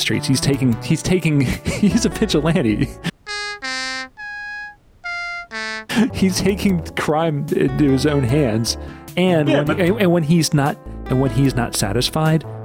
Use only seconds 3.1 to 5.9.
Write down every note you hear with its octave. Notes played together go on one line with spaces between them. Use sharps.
G#4
C4
G#5
F5
A3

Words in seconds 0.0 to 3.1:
streets. He's taking he's taking he's a vigilante.